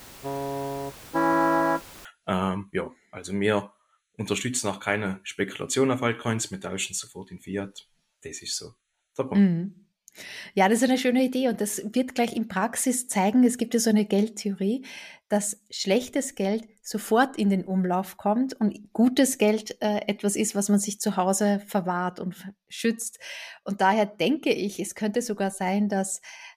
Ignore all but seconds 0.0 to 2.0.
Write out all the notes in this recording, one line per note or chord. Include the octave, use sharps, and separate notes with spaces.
C#3
E3 C#4 E4